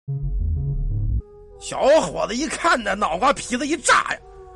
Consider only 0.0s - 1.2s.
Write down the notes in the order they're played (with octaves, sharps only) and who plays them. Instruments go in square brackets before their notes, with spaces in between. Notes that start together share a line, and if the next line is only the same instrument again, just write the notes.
[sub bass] C#3
F#1
D#2
C#3
D1
G#2
A#1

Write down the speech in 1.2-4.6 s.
小伙子一看呢，脑瓜皮子一炸呀！